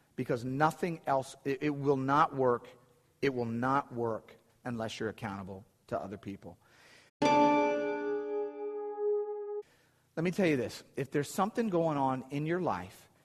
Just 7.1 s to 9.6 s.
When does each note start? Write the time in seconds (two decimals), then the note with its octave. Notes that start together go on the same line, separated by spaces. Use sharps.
7.22 D4 G#4 D6